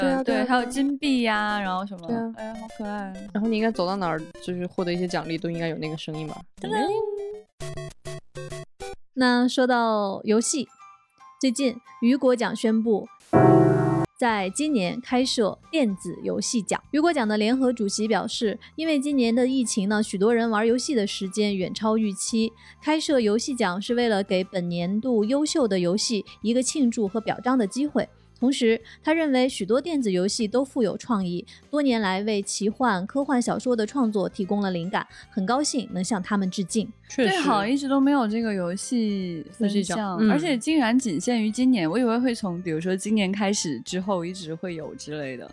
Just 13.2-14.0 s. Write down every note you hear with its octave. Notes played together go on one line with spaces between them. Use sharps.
C2 C3 D#3 F#3 E4 F#4